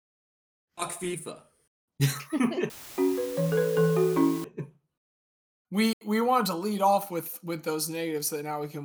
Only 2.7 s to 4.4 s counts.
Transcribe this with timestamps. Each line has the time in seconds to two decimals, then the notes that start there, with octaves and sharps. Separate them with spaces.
2.98 C#4 F#4
3.18 B4
3.37 E3 C#5
3.52 A4
3.57 B4
3.77 E3 A4
3.97 F#4
4.16 C#4 E4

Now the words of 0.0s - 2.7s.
Fuck FIFA.